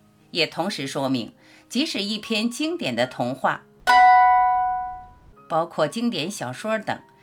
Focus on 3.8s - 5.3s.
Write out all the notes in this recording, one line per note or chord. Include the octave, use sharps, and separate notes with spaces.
F#5 B5